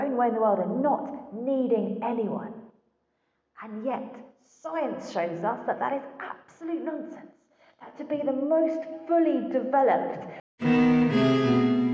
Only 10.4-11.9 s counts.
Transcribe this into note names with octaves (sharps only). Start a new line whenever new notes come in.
D#3 B3
C3 A3 G#4
B2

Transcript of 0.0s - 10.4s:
own way in the world and not needing anyone. And yet, science shows us that that is absolute nonsense. That to be the most fully developed,